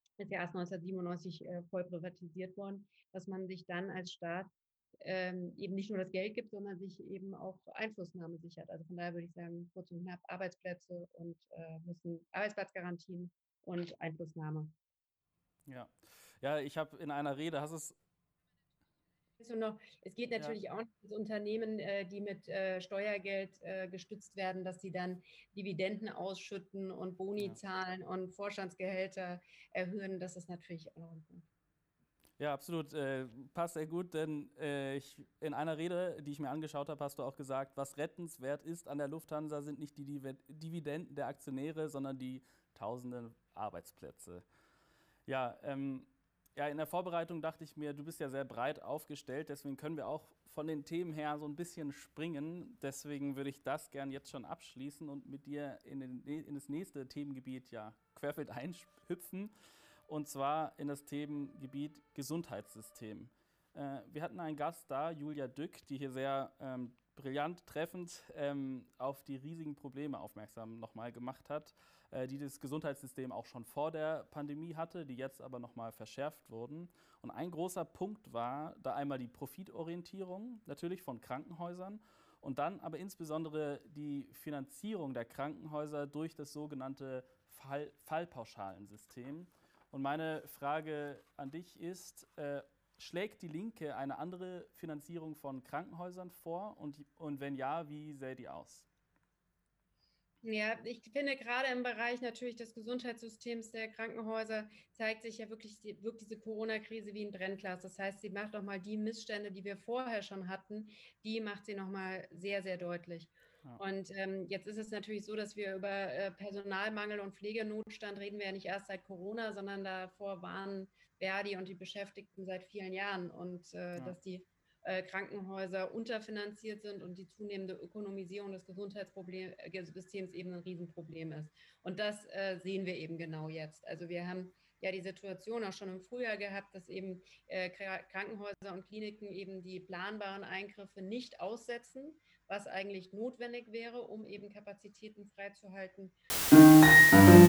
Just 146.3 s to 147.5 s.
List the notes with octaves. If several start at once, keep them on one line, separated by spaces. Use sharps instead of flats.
D#3
A#6
G2
F3